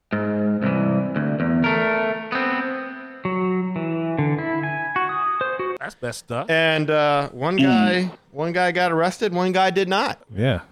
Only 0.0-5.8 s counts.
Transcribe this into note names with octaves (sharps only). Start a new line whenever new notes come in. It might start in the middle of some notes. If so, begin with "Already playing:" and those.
G#2
C2 E3
D2
E2
A3 A#4
B3 C4
F#3
E3
D3
E4
G#5
F#4
D#6
C5
F#4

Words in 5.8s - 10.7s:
That's messed up. And uh, one guy, one guy got arrested, one guy did not. Yeah.